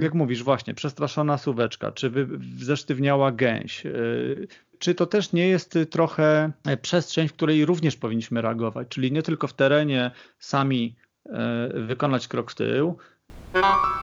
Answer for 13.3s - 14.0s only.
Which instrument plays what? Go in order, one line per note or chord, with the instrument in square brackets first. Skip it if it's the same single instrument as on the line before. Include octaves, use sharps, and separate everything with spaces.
[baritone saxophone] F#3
[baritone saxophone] G3 [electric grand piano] D6
[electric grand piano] C#6
D6
E6